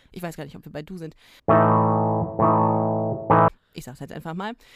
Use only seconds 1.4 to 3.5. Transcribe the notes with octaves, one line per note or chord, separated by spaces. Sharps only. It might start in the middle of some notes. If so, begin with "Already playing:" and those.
A2 E3 A3 D#4
A2 E3 A3 D#4
A2 E3 A3 D#4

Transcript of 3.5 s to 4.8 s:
Ich sag's jetzt einfach mal.